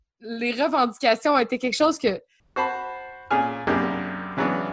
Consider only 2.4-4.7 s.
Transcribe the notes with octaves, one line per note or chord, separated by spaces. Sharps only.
F#4 C5 A5 B5
A#2 C#4 G#4 G#5 F6
C2 F#2 A#3 D4 G4 G#4
C#3 E3 F#3 G#3 B3 D4